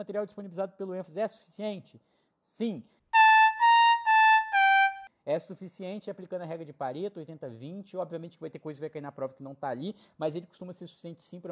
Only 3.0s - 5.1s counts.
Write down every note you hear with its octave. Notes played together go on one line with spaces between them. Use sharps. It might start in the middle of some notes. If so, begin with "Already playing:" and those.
A5
A#5
A5
G5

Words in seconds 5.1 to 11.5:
é suficiente aplicando a regra de Pareto, 80-20. Obviamente que vai ter coisa que vai cair na prova que não está ali, mas ele costuma ser suficiente sim para